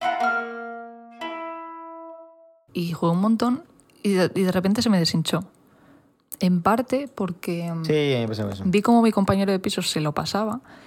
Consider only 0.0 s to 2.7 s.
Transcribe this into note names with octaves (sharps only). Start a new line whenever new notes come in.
E4 F4 F#5 A#5
A#3 F6
E4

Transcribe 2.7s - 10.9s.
y jugué un montón y de, y de repente se me deshinchó. En parte porque mm, Sí, eso. vi como mi compañero de piso se lo pasaba